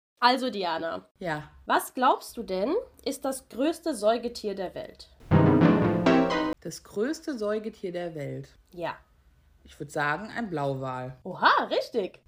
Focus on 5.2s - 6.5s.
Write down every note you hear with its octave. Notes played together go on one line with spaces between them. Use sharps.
G2 C3 D#3 E3 G#3 D#4
C3 G3 B3
E3 F#3 G#3 A3 D4
A2 F3
C4 E4 G4 A#4 C#5 E5
D#4 B4 B5 C6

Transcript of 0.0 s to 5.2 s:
Also, Diana, Ja. was glaubst du denn, ist das größte Säugetier der Welt?